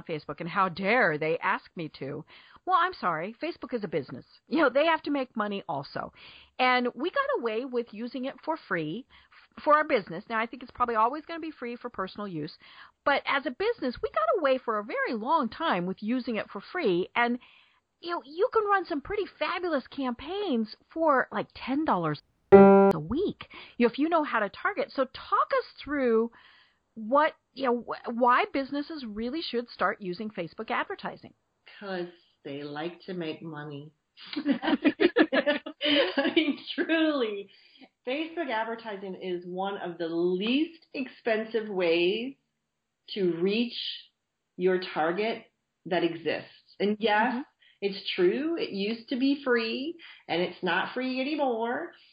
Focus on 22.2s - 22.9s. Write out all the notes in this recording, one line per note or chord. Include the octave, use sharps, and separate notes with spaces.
G3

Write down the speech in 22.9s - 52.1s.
a week you know, if you know how to target. So talk us through what you know why businesses really should start using Facebook advertising. Because they like to make money. I mean, truly, Facebook advertising is one of the least expensive ways to reach your target that exists. And yes, mm-hmm. it's true, it used to be free and it's not free anymore,